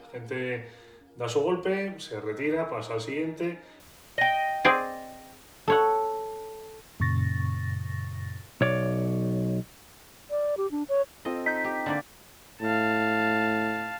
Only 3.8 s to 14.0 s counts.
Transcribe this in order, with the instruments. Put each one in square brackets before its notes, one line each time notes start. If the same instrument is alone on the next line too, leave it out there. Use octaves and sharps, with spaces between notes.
[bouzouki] D#5 G5
[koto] C4 G#4 D5
[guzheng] A4 C#5 F#5
[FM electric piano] F#2 A#2 C#3 C#6 A6 A#6
[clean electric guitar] B1 C#5 D5
[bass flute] D5
G4
D4
C#5
[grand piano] C4 F4 A4 [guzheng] D#5
[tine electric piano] D#4 [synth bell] G6 B6
[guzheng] G4
D3 A#3 D5
[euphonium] A2 [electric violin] F5 A5